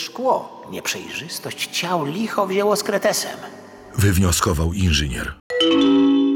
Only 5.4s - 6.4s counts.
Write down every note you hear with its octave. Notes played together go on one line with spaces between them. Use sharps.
B4
E4
C#4
G4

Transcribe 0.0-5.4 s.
szkło. Nieprzejrzystość ciał licho wzięło z kretesem. Wywnioskował inżynier.